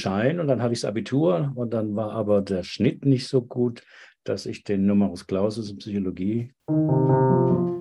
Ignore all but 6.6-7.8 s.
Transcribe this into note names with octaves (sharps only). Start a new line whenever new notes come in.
D#3
C3
C3
F3
F3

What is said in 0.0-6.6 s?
Schein und dann hatte ich das Abitur und dann war aber der Schnitt nicht so gut, dass ich den Numerus Clausus in Psychologie